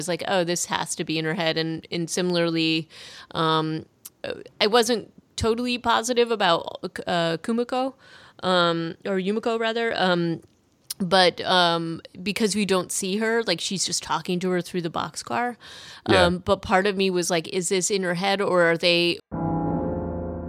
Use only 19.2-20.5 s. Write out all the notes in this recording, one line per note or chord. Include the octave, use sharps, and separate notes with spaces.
G#1 G2 E3
E2 C#3 F3 A3